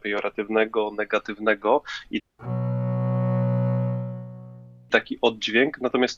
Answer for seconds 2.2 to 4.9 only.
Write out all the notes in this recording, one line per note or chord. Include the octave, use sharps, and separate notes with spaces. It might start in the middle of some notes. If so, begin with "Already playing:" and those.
B2 F#3